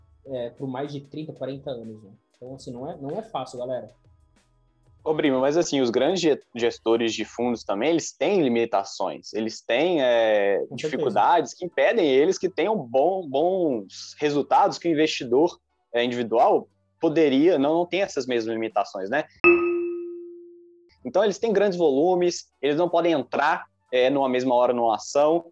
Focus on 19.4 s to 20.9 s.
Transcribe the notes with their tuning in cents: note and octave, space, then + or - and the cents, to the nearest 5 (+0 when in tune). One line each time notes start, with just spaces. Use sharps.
F4 -15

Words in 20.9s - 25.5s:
Então, eles têm grandes volumes, eles não podem entrar é, numa mesma hora numa ação,